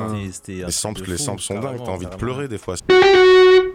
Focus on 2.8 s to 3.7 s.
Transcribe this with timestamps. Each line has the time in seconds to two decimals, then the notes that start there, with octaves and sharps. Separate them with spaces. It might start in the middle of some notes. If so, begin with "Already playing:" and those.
2.90 F#4
3.02 G4
3.14 F#4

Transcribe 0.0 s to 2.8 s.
les samples, les samples sont dingues. T'as envie de pleurer des fois.